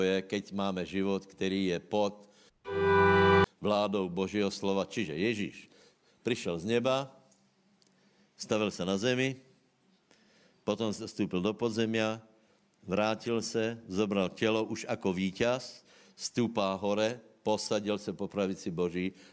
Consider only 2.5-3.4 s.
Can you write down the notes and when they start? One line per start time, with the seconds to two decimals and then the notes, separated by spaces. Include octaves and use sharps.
2.70 F#2 E3 G4 B4